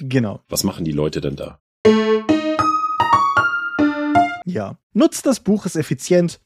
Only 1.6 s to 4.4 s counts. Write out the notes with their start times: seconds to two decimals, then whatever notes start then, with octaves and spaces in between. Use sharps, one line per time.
1.85 A3
2.29 D#4
2.59 D#6
3.00 A#5
3.13 C#6
3.37 F6
3.79 D4
4.15 F5